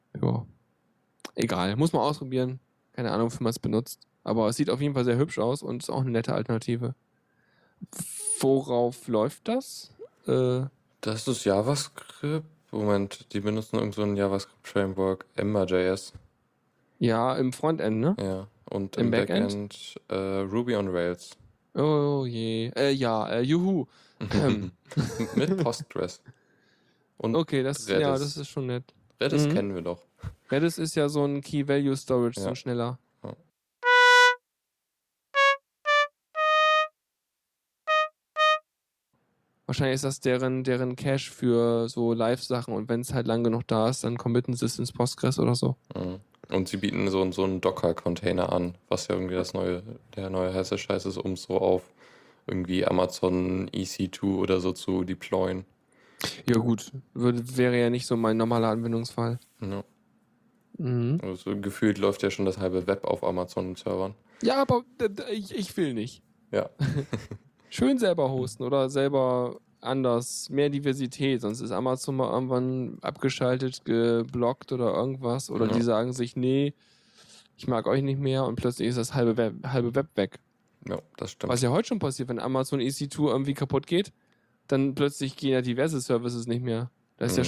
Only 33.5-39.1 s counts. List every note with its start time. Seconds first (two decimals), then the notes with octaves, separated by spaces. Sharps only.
33.85 B4
35.36 C#5
35.87 D5
36.37 D#5
37.89 D#5
38.38 D#5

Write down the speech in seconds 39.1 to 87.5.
Wahrscheinlich ist das deren, deren Cache für so Live-Sachen und wenn es halt lang genug da ist, dann committen sie es ins Postgres oder so. Mhm. Und sie bieten so, so einen Docker-Container an, was ja irgendwie das neue, der neue heiße Scheiß ist, um so auf irgendwie Amazon EC2 oder so zu deployen. Ja, gut. Würde, wäre ja nicht so mein normaler Anwendungsfall. Ja. Mhm. Also gefühlt läuft ja schon das halbe Web auf Amazon-Servern. Ja, aber ich, ich will nicht. Ja. Schön selber hosten oder selber anders, mehr Diversität, sonst ist Amazon mal irgendwann abgeschaltet, geblockt oder irgendwas. Oder Ja. die sagen sich, nee, ich mag euch nicht mehr und plötzlich ist das halbe Web, halbe Web weg. Ja, das stimmt. Was ja heute schon passiert, wenn Amazon EC2 irgendwie kaputt geht, dann plötzlich gehen ja diverse Services nicht mehr. Das ist ja Mhm.